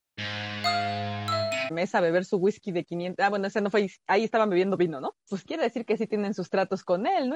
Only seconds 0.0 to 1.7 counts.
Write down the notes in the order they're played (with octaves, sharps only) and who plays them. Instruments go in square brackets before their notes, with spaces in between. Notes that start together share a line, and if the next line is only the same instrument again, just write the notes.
[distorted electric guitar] G#2
[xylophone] F5 D#6 F6
E5 E6
[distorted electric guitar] C3 [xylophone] D#7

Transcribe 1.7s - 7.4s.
mesa a beber su whisky de 500, ah, bueno, ese no fue, ahí estaban bebiendo vino, ¿no? Pues quiere decir que sí tienen sus tratos con él, ¿no?